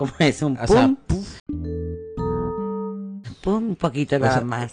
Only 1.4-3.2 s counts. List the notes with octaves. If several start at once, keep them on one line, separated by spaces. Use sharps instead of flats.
E2 D4
A4
F1 B1 E2 A4 A#5 D#6
G3